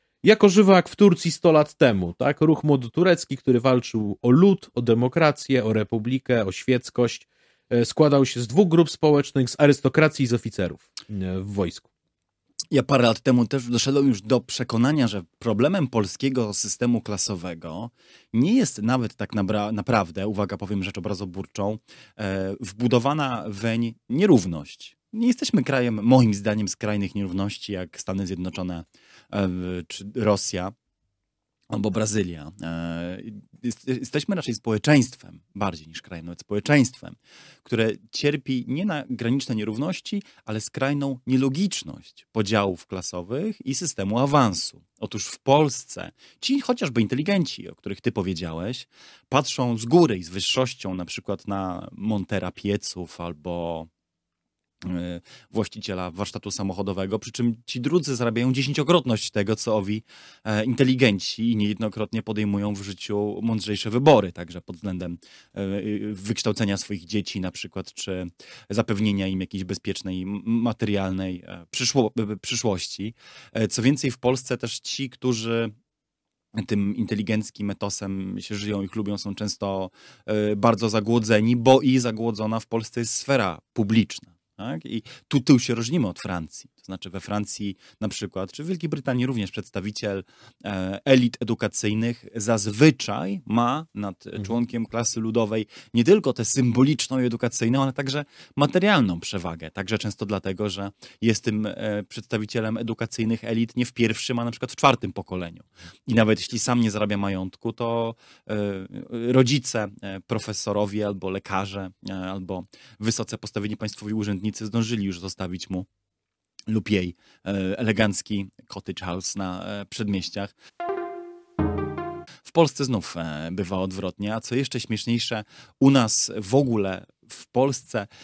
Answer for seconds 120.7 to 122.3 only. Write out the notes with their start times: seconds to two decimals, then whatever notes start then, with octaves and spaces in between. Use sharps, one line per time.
120.80 F4
120.89 G4
120.97 F4
121.59 F2 D3 G#3 D#4
121.78 G4
121.98 F4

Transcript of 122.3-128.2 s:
W Polsce znów e, bywa odwrotnie, a co jeszcze śmieszniejsze, u nas w ogóle w Polsce